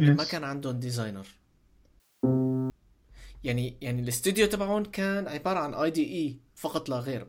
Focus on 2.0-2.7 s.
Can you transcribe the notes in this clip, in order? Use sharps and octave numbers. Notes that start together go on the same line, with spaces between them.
C3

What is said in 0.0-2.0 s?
هن Yes. ما كان عندهم designer